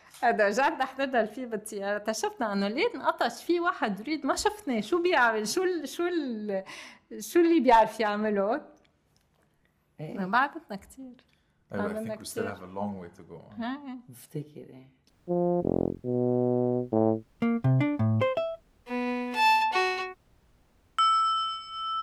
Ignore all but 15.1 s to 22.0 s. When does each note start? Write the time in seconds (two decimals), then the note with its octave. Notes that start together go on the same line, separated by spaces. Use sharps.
15.28 F3
15.62 F1
16.05 B2
16.92 A2
17.42 A#3
17.64 C3
17.81 D4
17.99 A2
18.21 C5
18.37 E5
18.87 B3
19.35 A5
19.73 F#4
20.98 E6